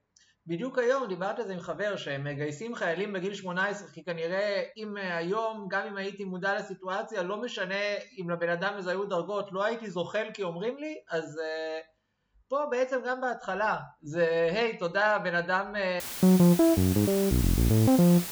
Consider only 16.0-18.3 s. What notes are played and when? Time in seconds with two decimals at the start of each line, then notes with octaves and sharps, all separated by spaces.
16.23 F#3
16.40 F3
16.59 E4
16.77 F#2
16.96 G#2
17.07 G3
17.31 B1
17.43 F1
17.58 A#1
17.70 A2
17.87 C4
17.98 F3